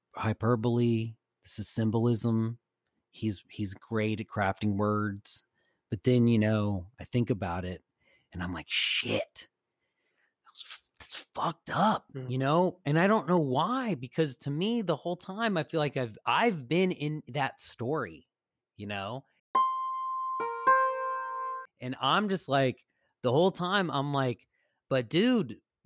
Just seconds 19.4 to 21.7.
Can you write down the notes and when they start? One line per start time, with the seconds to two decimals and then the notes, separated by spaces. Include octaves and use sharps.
19.55 C6
20.40 A#4
20.67 C5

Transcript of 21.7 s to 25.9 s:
And I'm just like, the whole time I'm like, but dude,